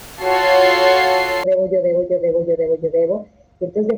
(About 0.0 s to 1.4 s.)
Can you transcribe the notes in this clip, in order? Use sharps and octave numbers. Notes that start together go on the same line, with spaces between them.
F4 F#4 A4 C#5 C7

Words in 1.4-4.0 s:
debo, yo debo, yo debo, yo debo, yo debo, y entonces